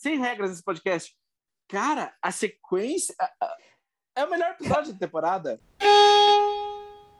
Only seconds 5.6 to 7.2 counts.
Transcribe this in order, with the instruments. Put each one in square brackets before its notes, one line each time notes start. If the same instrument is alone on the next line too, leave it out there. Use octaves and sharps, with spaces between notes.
[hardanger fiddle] G#4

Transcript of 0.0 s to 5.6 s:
Sem regras nesse podcast. Cara, a sequência. É o melhor episódio da temporada.